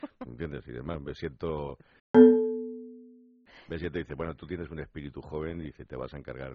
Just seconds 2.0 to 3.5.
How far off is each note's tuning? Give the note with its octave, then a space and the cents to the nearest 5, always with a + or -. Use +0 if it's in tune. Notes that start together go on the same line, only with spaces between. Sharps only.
B3 +0 A4 +0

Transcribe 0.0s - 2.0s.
¿entiendes? Y demás, me siento,